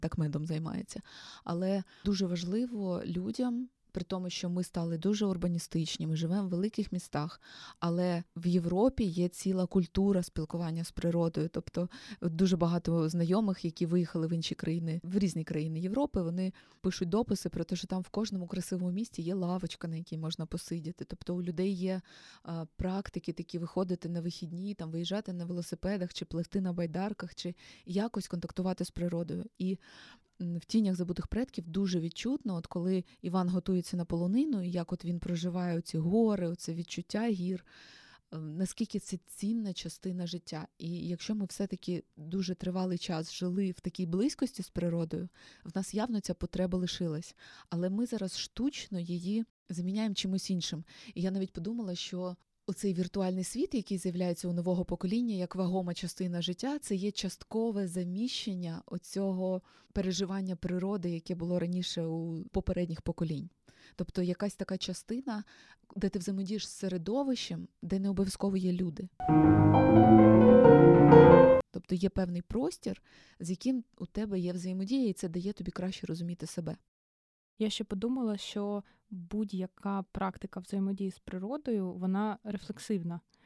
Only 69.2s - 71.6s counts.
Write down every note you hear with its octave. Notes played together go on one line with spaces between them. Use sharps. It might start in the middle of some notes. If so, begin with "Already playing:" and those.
Already playing: F#5
D#3
G#2
D#3
C4 G5
A2
F#5
A2
A3 C5
F#3
B4
C4
D3 A#4
F3
D3
F2 A#4
F2 B4
C5
C5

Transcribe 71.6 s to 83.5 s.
Тобто є певний простір, з яким у тебе є взаємодія, і це дає тобі краще розуміти себе. Я ще подумала, що будь-яка практика взаємодії з природою, вона рефлексивна.